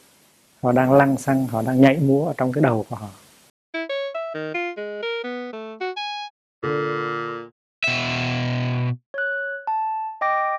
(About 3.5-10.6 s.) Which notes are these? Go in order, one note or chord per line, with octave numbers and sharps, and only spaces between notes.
E4
C#5
E5
D#3
F4
G#3
A#4
B3
A3
F#4
G#5
A#2 D3
B2 E5
C#5 F#6
A5
D#5 G5 D6 A#6